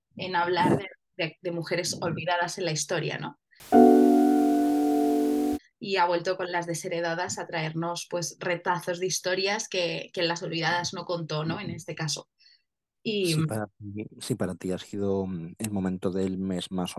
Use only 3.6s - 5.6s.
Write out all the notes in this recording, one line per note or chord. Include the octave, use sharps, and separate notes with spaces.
B3 D4 F#4 A4 F5 F#5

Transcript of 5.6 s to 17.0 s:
Y ha vuelto con Las Desheredadas a traernos pues retazos de historias que, que Las Olvidadas no contó, ¿no? En este caso. Y Si para ti, si para ti ha sido mm, el momento del mes más